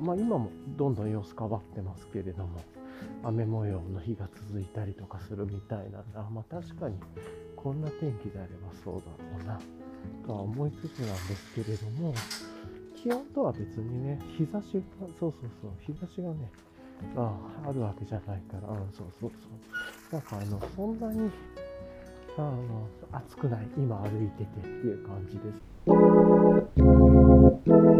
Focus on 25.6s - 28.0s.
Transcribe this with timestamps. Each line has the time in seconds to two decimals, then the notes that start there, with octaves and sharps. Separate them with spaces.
25.87 F3 G#3 D4 G#4 B4
26.77 D2 C3 G#3 C4 F4
27.66 E3 G#3 B3 E4 A4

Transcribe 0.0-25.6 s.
まあ今もどんどん様子変わってますけれども、雨模様の日が続いたりとかするみたいなんだ。まあ確かにこんな天気であればそうだろうな、とは思いつつなんですけれども、気温とは別にね、日差しが、そうそうそう、日差しがね、ああるわけじゃないから、うん、そうそうそう。なんかあの、そんなに、あの、暑くない、今歩いててっていう感じです。